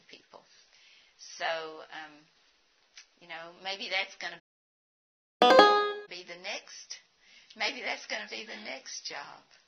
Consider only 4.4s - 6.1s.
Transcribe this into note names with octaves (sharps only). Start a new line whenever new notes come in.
B3
C5
G#4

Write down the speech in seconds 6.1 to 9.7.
be the next Maybe that's going to be the next job.